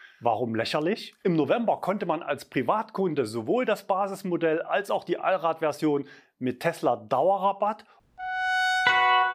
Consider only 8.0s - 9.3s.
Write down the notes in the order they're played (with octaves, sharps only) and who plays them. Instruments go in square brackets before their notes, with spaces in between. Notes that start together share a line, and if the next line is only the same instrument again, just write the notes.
[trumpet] F#5
[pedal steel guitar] F#4 B4